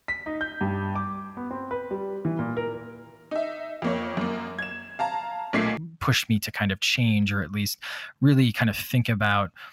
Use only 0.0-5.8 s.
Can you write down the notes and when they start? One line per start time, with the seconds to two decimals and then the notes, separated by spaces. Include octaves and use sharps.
0.08 B6
0.26 D#4
0.41 G6
0.61 G2
0.96 D6
1.37 B3
1.51 C4
1.71 B4
1.91 G3
2.25 E3
2.39 A#2
2.57 A#4
3.31 D#4 E5
3.82 F2 A#3 C#5
4.17 F#2 A#3
4.59 G#6 E7
4.99 F5 A5 A#5
5.53 B1 A#2 A3 B6 C7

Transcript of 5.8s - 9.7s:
pushed me to kind of change or at least really kind of think about